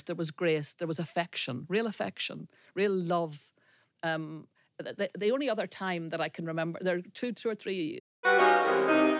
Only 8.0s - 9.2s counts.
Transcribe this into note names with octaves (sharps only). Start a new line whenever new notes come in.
G3 F#4 B4
G3 C#4 D#4 F4 F#4 D#5
E3 G3 G#3 C4 C#4 A#4
C3 D#4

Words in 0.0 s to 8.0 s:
there was grace, there was affection, real affection, real love. Um, the, the only other time that I can remember, there are two, two or three